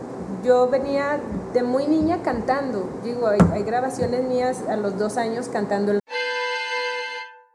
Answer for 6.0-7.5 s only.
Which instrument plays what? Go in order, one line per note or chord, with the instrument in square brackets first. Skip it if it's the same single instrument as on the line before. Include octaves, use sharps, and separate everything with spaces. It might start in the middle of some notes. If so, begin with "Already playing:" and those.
[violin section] B4 A5 G6 C7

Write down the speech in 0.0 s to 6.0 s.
yo venía de muy niña cantando, digo, hay, hay grabaciones mías a los dos años cantando El